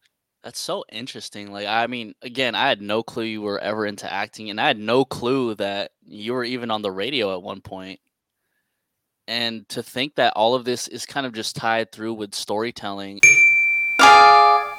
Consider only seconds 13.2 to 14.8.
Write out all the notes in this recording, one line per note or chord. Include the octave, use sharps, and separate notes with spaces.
D7
G#4 D5 F5